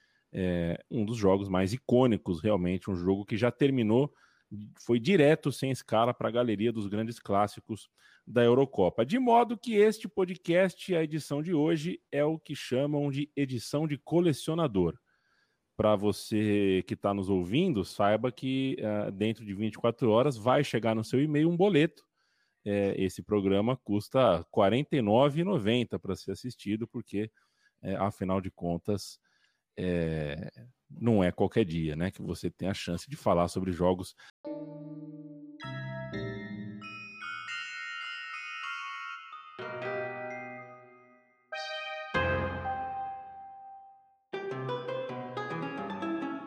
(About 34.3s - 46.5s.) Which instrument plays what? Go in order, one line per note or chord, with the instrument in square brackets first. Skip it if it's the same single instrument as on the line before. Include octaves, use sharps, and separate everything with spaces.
[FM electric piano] D#3 D4
C2 E5 A#5 G#6 B6
A#1 G#2 G3 A6 A#6 C7
[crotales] E6 D#7
D#6 F6 F#6 C#7
E6 F6 A#6 C7 E7 F7
E6 F6 C7
D#6 C#7 D#7 E7
C#6 D#6 F6 C7 E7 F#7
[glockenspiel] D#6
[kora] B2 A#3
[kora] B2 G4 [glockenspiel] D#6 B6 D#7
[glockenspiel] C7
[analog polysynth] D#5 G5 G6
[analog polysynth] C2 F2 C3 [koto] G#4 C5
[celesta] G5
[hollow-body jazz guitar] G4
C3
B4
C5
B2
G#4
E3
C#4
G2
A5
E4
C#4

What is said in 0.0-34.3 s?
É um dos jogos mais icônicos, realmente, um jogo que já terminou, foi direto, sem escala, para a galeria dos grandes clássicos da Eurocopa. De modo que este podcast, a edição de hoje, é o que chamam de edição de colecionador para você que está nos ouvindo, saiba que uh, dentro de 24 horas vai chegar no seu e-mail um boleto. É, esse programa custa R$ 49,90 para ser assistido, porque, é, afinal de contas, é, não é qualquer dia né, que você tem a chance de falar sobre jogos